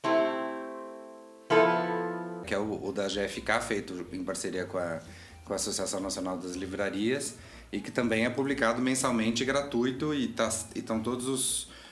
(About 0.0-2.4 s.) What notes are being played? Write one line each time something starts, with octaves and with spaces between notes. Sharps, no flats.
A3 C4 E4 G4
F3 B3 E4 A4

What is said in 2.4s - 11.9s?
Que é o, o da GFK, feito em parceria com a, com a Associação Nacional das Livrarias e que também é publicado mensalmente gratuito e tá, estão todos os,